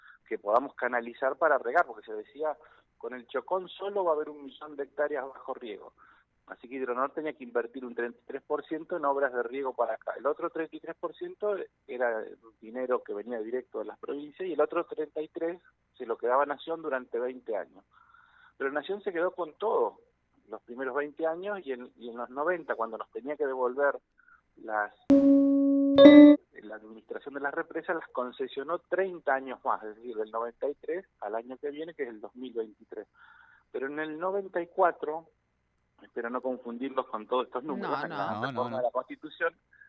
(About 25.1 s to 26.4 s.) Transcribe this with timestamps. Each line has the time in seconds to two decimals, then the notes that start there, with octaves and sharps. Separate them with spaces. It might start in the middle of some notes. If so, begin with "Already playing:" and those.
Already playing: C#4 C#5
25.98 C#5
26.05 D4 D5